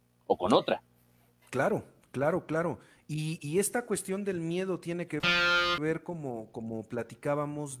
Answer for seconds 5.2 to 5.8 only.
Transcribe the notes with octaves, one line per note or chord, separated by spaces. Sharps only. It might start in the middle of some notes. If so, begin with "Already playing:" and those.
F3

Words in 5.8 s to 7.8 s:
ver, como, como platicábamos,